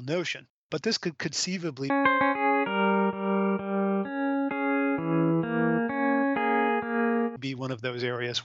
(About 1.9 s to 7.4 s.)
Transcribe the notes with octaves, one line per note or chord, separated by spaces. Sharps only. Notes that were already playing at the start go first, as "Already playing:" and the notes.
Already playing: C#4
C5
C#4
G#4
G3 A#4
G3
G3
C#4
C#4 G#4
E3
A#3
C#4
A#3 G#4
A#3